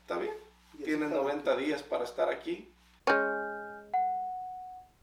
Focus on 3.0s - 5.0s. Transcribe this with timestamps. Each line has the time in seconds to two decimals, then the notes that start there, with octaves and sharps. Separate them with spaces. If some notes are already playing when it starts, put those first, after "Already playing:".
3.07 G#3 C#4 G#5 F6 G6
3.94 F#5